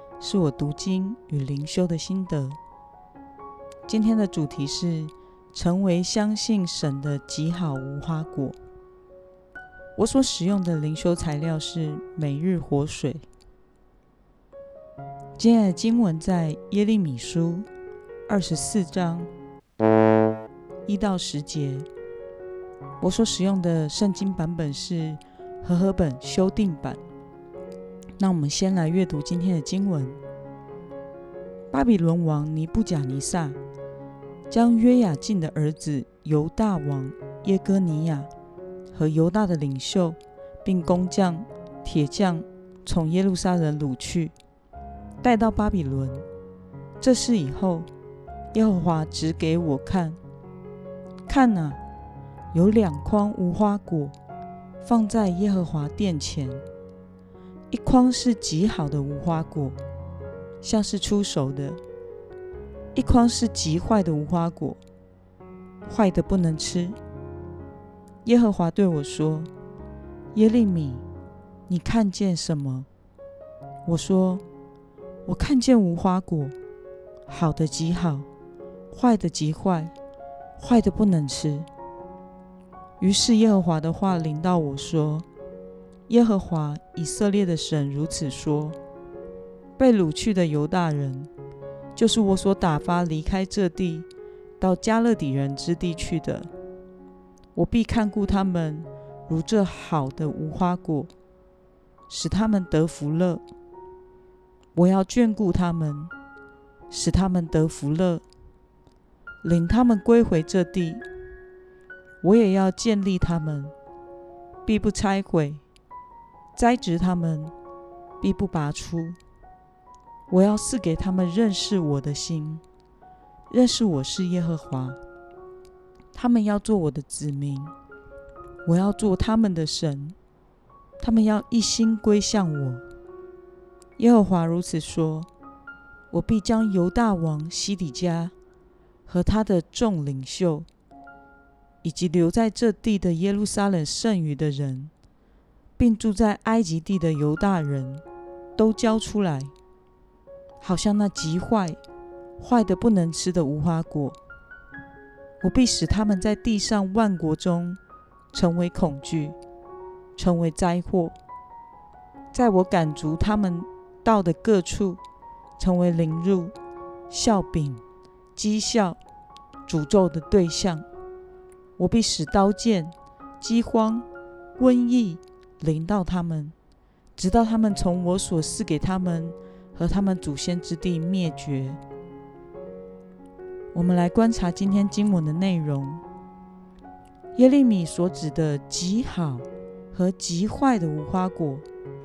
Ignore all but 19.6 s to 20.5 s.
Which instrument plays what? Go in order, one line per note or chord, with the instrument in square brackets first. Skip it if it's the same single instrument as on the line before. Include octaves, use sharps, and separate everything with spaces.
[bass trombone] A2